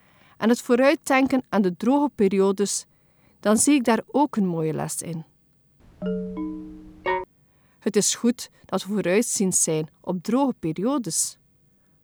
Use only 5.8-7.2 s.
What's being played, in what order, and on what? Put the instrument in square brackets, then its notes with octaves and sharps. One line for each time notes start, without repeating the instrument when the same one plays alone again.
[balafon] F#3 A4
D#4
[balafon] F#4 B5 [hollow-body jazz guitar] C#5 A#5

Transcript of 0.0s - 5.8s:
en het vooruitdenken aan de droge periodes, dan zie ik daar ook een mooie les in.